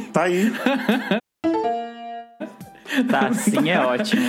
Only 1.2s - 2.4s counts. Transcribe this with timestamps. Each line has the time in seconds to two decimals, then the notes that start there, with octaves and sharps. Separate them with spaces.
1.44 E4
1.54 A4
1.64 A#3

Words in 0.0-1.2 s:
tá aí.